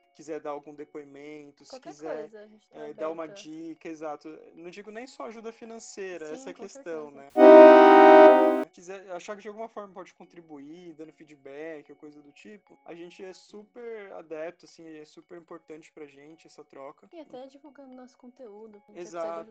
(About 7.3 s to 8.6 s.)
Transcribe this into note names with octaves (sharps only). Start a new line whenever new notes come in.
C4 D#4 E4 G4 D#5 F#5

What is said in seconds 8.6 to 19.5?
né? Quiser achar que de alguma forma pode contribuir, dando feedback ou coisa do tipo, a gente é super adepto, assim, é super importante pra gente essa troca. E até divulgando nosso conteúdo. Exato.